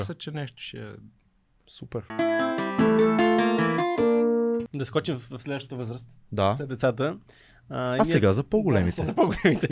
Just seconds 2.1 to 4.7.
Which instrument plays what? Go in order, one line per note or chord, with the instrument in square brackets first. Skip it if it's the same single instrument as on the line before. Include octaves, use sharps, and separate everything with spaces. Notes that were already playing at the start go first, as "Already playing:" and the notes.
Already playing: [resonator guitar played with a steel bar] A2
E4
C4
G3
[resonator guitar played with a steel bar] E3 [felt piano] A3
[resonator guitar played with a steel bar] A4
F4
A#3
E3
F4
[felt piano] A#3 [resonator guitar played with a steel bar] D4